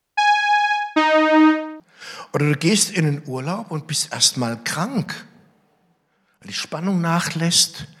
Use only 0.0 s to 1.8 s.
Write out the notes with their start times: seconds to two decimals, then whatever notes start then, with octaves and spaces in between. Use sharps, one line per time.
0.17 G#5
0.96 D#4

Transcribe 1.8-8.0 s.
Oder du gehst in den Urlaub und bist erstmal krank, weil die Spannung nachlässt,